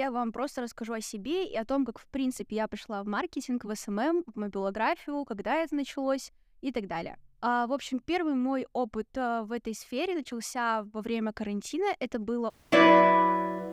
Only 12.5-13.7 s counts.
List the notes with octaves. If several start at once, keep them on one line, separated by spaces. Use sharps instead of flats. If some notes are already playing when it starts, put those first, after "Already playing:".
F#3 E4 B4 D5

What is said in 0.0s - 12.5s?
я вам просто расскажу о себе и о том, как, в принципе, я пришла в маркетинг, в СММ, в мобилографию, когда это началось и так далее. А, в общем, первый мой опыт а, в этой сфере начался во время карантина. Это было